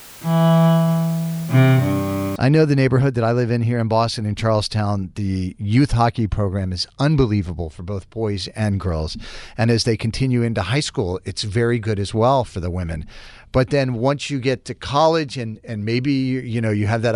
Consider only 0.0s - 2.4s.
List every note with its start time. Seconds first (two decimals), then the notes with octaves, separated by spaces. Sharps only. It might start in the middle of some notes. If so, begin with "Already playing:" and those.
0.23 E3
1.50 C3
1.82 G2